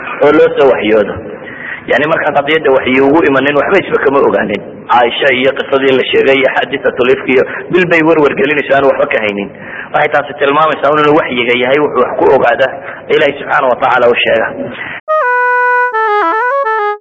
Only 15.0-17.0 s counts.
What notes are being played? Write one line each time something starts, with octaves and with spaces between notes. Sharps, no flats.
D#5
B4
A4
G#4
E4
A4
B4
C#5
A4
G#4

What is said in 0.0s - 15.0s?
oo loo soo waxyoodo yani markaan qadiyadda waxyi ugu imanin waxba isba kama ogaanin. Caaisha iyo qisadii la sheegay iyo xaadiatulifk iyo bil bay werwer gelinayso aanu waxba ka haynin. Waxay taasi tilmaamaysaa inuu waxyiga yahay wuxuu wax ku ogaada ilahi subxaana watacaala u sheega.